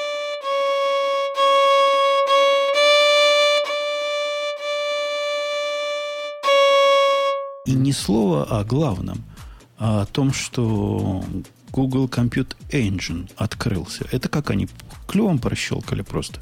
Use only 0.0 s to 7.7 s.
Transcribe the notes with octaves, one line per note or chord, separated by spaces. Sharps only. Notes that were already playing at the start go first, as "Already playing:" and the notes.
Already playing: D5
C#5
C#5
C#5
D5
D5
D5
C#5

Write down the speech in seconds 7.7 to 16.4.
И ни слова о главном, а о том, что Google Compute Engine открылся. Это как они клювом прощелкали просто.